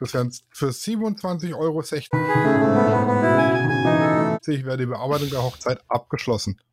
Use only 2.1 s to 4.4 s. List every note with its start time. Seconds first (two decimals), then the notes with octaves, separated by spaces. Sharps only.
2.13 D#3 B4
2.29 G#4
2.35 D#3
2.44 C#3 A3
2.54 A2
2.60 G#2 A3
2.75 G#2 B3
2.86 A2
2.91 G#2 B3
3.07 B3
3.22 B2 E4
3.33 C#3 G#5
3.45 B2
3.54 G#5
3.64 D#3
3.69 C#3 G#5
3.85 E3 D#4
4.00 A4
4.17 A3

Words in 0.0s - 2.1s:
Das wären für 27,60 Euro